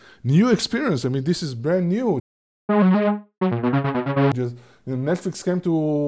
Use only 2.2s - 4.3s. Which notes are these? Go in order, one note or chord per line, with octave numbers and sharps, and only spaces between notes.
G#3
F#3
G#3
F#3
A#2
B2
C#3
C#3
B2
C#3
C#3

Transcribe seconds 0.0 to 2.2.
new experience. I mean, this is brand new.